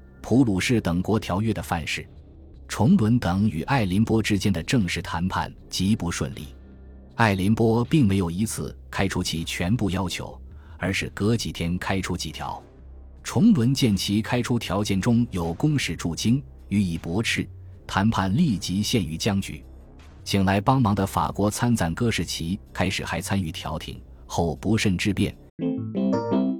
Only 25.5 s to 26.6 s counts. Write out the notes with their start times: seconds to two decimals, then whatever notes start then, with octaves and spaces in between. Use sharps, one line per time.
25.59 E3 A3 C4
25.78 A2
25.95 G3 C4 E4
26.13 A2 A#4 D5
26.31 G3 C4 E4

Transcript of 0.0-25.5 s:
普鲁士等国条约的范式，崇伦等与爱林波之间的正式谈判极不顺利。爱林波并没有一次开出其全部要求，而是隔几天开出几条。崇伦见其开出条件中有公使驻京，予以驳斥，谈判立即陷于僵局。请来帮忙的法国参赞戈士奇开始还参与调停，后不慎之变，